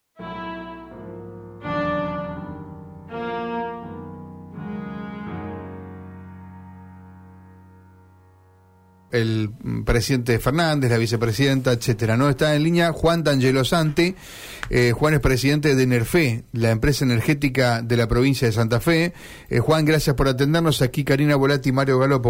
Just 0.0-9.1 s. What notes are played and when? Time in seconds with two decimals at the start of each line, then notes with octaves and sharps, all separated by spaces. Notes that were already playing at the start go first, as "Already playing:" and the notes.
0.19 B1 A2 F#3 A3 E4
0.91 G#2 F3 A#3
1.64 E1 D#2 C#3 F#3 D4
2.37 F#2 D#3 G3
3.09 A#1 A2 F3 A3 A#3
3.82 F#2 D#3 G#3 B3
4.54 D#2 C#3 F#3 G#3 A#3
5.26 F#2 C#3 F#3 A#3 D#4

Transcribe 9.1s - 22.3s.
el presidente Fernández, la vicepresidenta, etcétera. ¿no? Está en línea Juan D'Angelo Santi. Eh, Juan es presidente de Nerfe, la empresa energética de la provincia de Santa Fe. Eh, Juan, gracias por atendernos. Aquí Karina Volati y Mario Galopo.